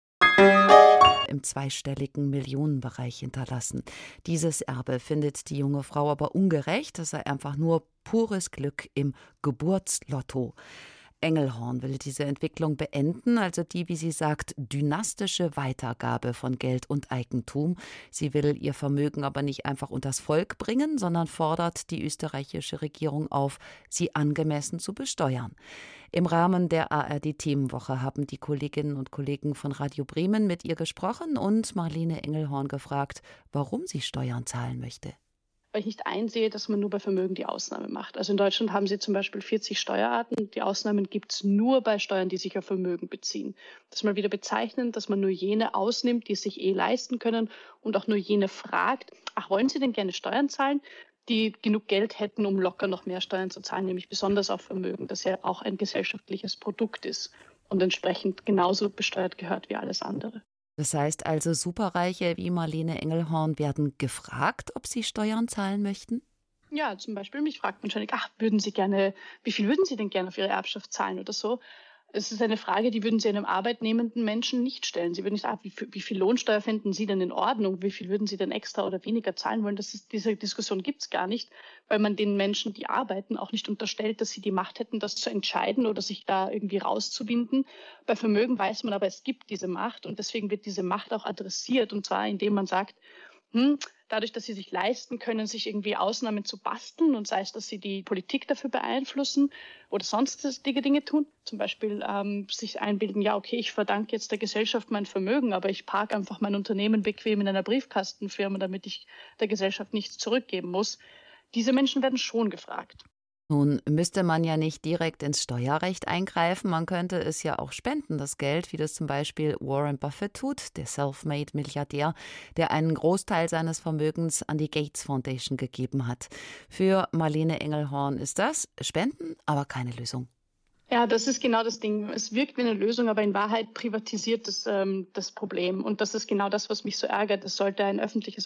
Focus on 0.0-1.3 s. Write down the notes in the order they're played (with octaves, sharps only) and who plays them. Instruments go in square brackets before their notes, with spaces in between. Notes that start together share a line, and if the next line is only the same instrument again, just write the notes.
[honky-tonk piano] D#6 G#6 C7
[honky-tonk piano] G3 [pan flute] G4
[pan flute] D#6
[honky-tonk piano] G#4 D5 D#5 [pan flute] F#5
[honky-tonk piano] C#6 F7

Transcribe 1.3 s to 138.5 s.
im zweistelligen Millionenbereich hinterlassen. Dieses Erbe findet die junge Frau aber ungerecht, es sei einfach nur pures Glück im Geburtslotto. Engelhorn will diese Entwicklung beenden, also die, wie sie sagt, dynastische Weitergabe von Geld und Eigentum. Sie will ihr Vermögen aber nicht einfach unters Volk bringen, sondern fordert die österreichische Regierung auf, sie angemessen zu besteuern. Im Rahmen der ARD Themenwoche haben die Kolleginnen und Kollegen von Radio Bremen mit ihr gesprochen und Marlene Engelhorn gefragt, warum sie Steuern zahlen möchte weil ich nicht einsehe, dass man nur bei Vermögen die Ausnahme macht. Also in Deutschland haben sie zum Beispiel 40 Steuerarten. Die Ausnahmen gibt es nur bei Steuern, die sich auf Vermögen beziehen. Das mal wieder bezeichnend, dass man nur jene ausnimmt, die es sich eh leisten können und auch nur jene fragt, ach, wollen Sie denn gerne Steuern zahlen? die genug Geld hätten, um locker noch mehr Steuern zu zahlen, nämlich besonders auf Vermögen, das ja auch ein gesellschaftliches Produkt ist und entsprechend genauso besteuert gehört wie alles andere. Das heißt also, Superreiche wie Marlene Engelhorn werden gefragt, ob sie Steuern zahlen möchten? Ja, zum Beispiel mich fragt man schon, ach, würden Sie gerne, wie viel würden Sie denn gerne auf Ihre Erbschaft zahlen oder so? Es ist eine Frage, die würden Sie einem arbeitnehmenden Menschen nicht stellen. Sie würden nicht sagen, wie, wie viel Lohnsteuer finden Sie denn in Ordnung? Wie viel würden Sie denn extra oder weniger zahlen wollen? Das ist, diese Diskussion gibt es gar nicht, weil man den Menschen, die arbeiten, auch nicht unterstellt, dass sie die Macht hätten, das zu entscheiden oder sich da irgendwie rauszubinden. Bei Vermögen weiß man aber, es gibt diese Macht und deswegen wird diese Macht auch adressiert und zwar indem man sagt, hm, dadurch, dass sie sich leisten können, sich irgendwie Ausnahmen zu basteln und sei es, dass sie die Politik dafür beeinflussen oder sonstige Dinge tun, zum Beispiel ähm, sich einbilden, ja, okay, ich verdanke jetzt der Gesellschaft mein Vermögen, aber ich parke einfach mein Unternehmen bequem in einer Briefkastenfirma, damit ich der Gesellschaft nichts zurückgeben muss. Diese Menschen werden schon gefragt. Nun müsste man ja nicht direkt ins Steuerrecht eingreifen, man könnte es ja auch spenden, das Geld, wie das zum Beispiel Warren Buffett tut, der Self-Made-Milliardär, der einen Großteil seines Vermögens an die Gates Foundation gegeben hat. Für Marlene Engelhorn ist das Spenden, aber keine Lösung. Ja, das ist genau das Ding. Es wirkt wie eine Lösung, aber in Wahrheit privatisiert es ähm, das Problem. Und das ist genau das, was mich so ärgert. Es sollte ein öffentliches